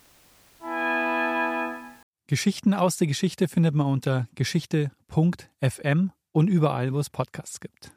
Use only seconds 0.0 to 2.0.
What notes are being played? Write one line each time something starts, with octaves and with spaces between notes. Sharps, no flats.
B3 E4 G#5 A5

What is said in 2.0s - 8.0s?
Geschichten aus der Geschichte findet man unter geschichte.fm und überall, wo es Podcasts gibt.